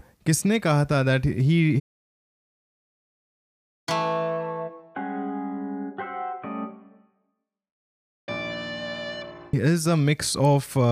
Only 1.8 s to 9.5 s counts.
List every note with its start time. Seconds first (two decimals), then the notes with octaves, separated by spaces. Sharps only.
3.88 E3 A3
4.96 G3 G#3 C#4 G#4 F#5
5.98 F#4 G4 C5 F#5 E6
6.43 G3 A3 C#4 D5 D#5
8.28 A#1 D#2 D5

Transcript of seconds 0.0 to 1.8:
किसने कहा था that he